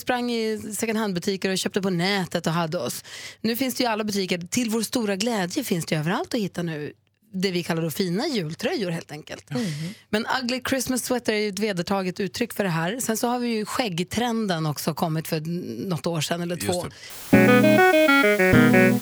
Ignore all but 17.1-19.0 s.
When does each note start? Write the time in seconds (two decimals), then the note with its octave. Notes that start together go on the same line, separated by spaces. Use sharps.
17.33 B2 F#3 G#3 C#4
17.48 B3
17.63 D#4
17.78 F#4
17.93 D#4
18.08 C#4
18.23 G#3
18.39 F#3
18.53 B2 D#3 G#3 B3
18.73 F#3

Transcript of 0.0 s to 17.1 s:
sprang i second hand-butiker och köpte på nätet och hade oss. Nu finns det ju alla butiker. Till vår stora glädje finns det överallt att hitta nu det vi kallar då fina jultröjor helt enkelt. Men ugly Christmas sweater är ju ett vedertaget uttryck för det här. Sen så har vi ju skäggtrenden också kommit för något år sedan eller två.